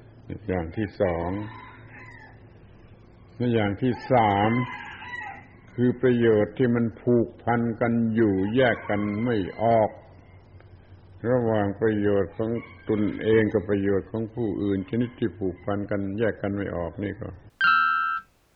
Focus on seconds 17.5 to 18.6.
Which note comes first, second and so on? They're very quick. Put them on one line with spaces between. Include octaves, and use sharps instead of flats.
G6 F6 E6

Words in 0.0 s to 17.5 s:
อย่างที่สองและอย่างที่สามคือประโยชน์ที่มันผูกพันกันอยู่แยกกันไม่ออกระหว่างประโยชน์ของตนเองกับประโยชน์ของผู้อื่น ชนิดที่ผูกพันกันแยกกันไม่ออกนี่ก็